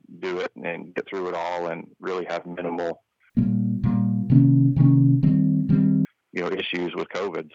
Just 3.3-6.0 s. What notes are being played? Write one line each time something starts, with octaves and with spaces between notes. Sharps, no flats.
A#2 G3 A#3
A#2 G3 A#3
C3 D#3 A#3 C#4
C3 D#3 A#3 C#4
D#3 G3 C4
D#3 G3 C4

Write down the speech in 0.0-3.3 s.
do it and get through it all, and really have minimal